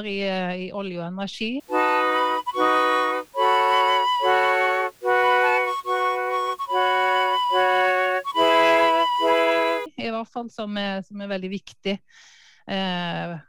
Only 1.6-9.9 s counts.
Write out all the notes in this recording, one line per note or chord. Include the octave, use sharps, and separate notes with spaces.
D#4 F#4 B4 A5
B5
B5
D#4 F#4 B4 C#6
F#4 A4 C#5 B5
F#4 A4 C#5
F#4 B4
B5
A5
C#6
F#4 B4 C#6
C#6
C#6
F#4 C#5 B5
F#4 C#5
C#6
E4 G#4 B4 B5
E4 G#4 B4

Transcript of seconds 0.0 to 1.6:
i, i olje og energi,